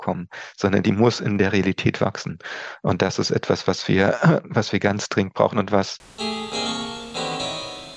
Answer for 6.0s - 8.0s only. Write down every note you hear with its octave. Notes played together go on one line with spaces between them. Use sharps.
A3 G4 G#4
C2 D#3 A#3 G#4 E5 G5
A#3 A5 C#6
D3 D#3 B3 C4 F#4 G4
D#4 E4 C#5 D5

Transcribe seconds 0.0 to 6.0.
kommen, sondern die muss in der Realität wachsen. Und das ist etwas, was wir, was wir ganz dringend brauchen und was,